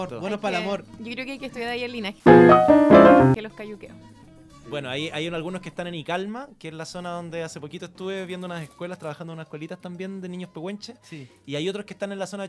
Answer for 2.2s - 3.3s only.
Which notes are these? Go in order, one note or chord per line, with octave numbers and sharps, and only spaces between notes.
B2 F3 B3 G#4 B4
D#5 F#5 D#6
D4 D#4
F3 G#3 C#4 E4 C5 D5
C#4 D4 F4 C5
C3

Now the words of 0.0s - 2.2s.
harto. Bueno, Hay para el amor. Yo creo que hay que estudiar ahí el linaje